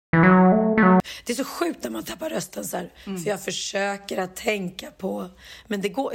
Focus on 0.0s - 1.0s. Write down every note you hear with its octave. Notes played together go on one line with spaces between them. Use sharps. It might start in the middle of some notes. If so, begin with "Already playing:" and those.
E3
F#3
A3
A3
F#3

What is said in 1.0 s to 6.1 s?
det är så sjukt när man tappar rösten så här. Mm. För jag försöker att tänka på... Men det går.